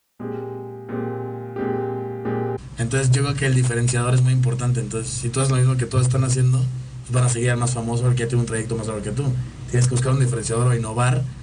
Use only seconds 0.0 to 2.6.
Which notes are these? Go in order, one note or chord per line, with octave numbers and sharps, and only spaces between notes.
A#2 G#3 C4 G4
A#2 G#3 C4 G4
A#2 G#3 C4 G4
A#2 G#3 C4 G4